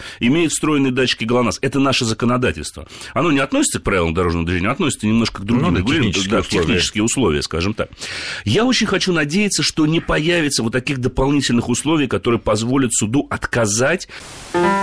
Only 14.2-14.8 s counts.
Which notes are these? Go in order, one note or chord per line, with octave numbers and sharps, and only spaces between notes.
F3
G3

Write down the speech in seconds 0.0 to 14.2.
имеют встроенные датчики ГЛОНАСС. Это наше законодательство. Оно не относится к правилам дорожного движения, относится немножко к другим ну, технические, да, условия. технические условия, скажем так. Я очень хочу надеяться, что не появится вот таких дополнительных условий, которые позволят суду отказать